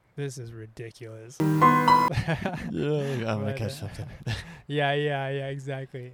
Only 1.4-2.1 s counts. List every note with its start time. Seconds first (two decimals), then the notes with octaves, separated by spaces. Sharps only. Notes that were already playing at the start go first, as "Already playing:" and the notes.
Already playing: D#3 G3
1.62 B3 C6
1.88 B5